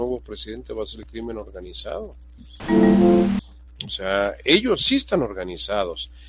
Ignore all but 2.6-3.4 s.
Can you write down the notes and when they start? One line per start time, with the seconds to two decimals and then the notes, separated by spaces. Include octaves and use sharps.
2.68 D3 F3 G3 A3 A#3 E4
2.83 G3
2.98 A2 F3 C4 F4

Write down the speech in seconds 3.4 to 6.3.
O sea, ellos sí están organizados.